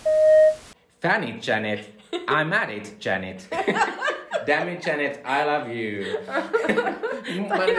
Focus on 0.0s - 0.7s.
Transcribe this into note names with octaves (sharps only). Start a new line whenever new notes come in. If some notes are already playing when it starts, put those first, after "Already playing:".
D#5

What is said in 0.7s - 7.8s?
fan it, Janet, I'm at it, Janet. Damn it, Janet, I love you. Mä